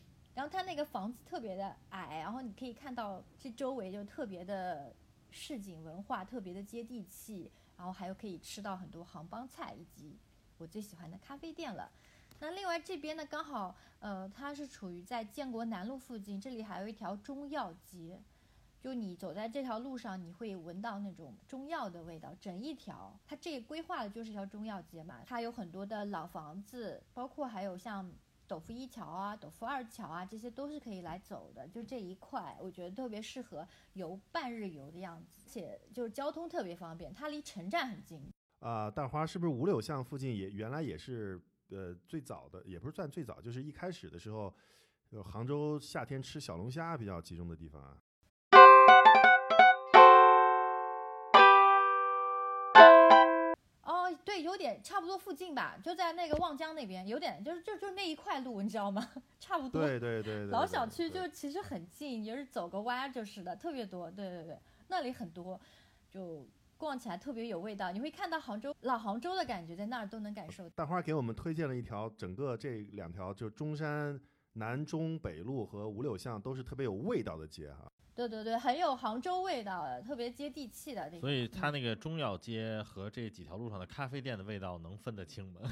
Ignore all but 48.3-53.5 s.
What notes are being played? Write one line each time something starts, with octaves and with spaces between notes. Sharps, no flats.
G4 C5 F#5
F#5
A5
G5
F#5
E5
F#5
F#4 A4 C5 E5 G5
G4 B4 D5 G5 B5
E4 A4 C5 F#5 A5
G5 B5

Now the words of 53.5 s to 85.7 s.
哦，对，有点差不多附近吧，就在那个望江那边，有点就是就就那一块路，你知道吗？差不多。对对对对，老小区就其实很近，就是走个弯就是的，特别多。对对对，那里很多，就逛起来特别有味道。你会看到杭州老杭州的感觉，在那儿都能感受。大花给我们推荐了一条，整个这两条就中山南中北路和五柳巷都是特别有味道的街哈。对对对，很有杭州味道的，特别接地气的这个。所以它那个中药街和这几条路上的咖啡店的味道能分得清吗？